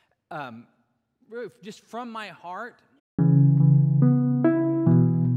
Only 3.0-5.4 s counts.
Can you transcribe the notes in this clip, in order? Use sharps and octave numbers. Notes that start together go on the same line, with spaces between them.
C#3 E3
E3
B3
E4
B2 E3